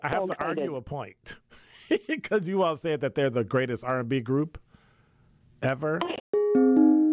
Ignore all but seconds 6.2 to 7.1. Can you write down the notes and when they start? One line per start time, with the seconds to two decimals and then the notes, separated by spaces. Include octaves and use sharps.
6.33 G#4
6.55 C4
6.77 D#4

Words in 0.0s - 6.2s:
I have So to argue a point because you all said that they're the greatest R and B group ever.